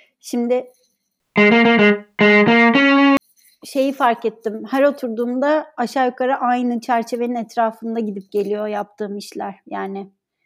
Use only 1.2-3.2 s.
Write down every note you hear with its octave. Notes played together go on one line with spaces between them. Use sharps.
G#3
A#3
A#3
G#3
G#3
A#3
C#4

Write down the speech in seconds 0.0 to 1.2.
Şimdi